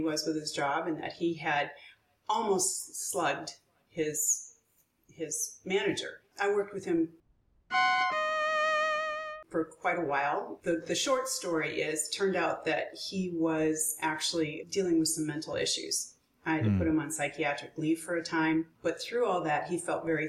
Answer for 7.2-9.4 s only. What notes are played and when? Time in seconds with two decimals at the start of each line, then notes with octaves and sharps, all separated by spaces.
7.72 F#5 C6
8.13 D#5